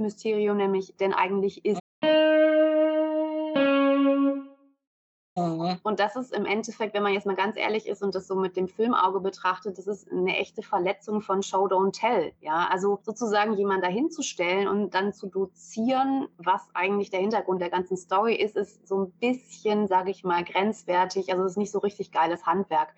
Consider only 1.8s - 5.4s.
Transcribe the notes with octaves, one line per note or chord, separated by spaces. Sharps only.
D#4
C#4